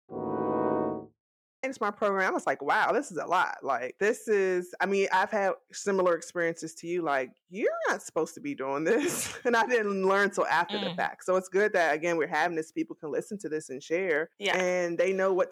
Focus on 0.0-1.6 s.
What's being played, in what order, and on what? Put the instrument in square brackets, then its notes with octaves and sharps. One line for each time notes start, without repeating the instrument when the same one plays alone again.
[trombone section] A1 D#2 A2 D#4 F#4 B4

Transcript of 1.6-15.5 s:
entered my program, I was like, wow, this is a lot. Like this is I mean, I've had similar experiences to you, like, you're not supposed to be doing this. and I didn't learn till after mm. the fact. So it's good that again we're having this people can listen to this and share. Yeah. And they know what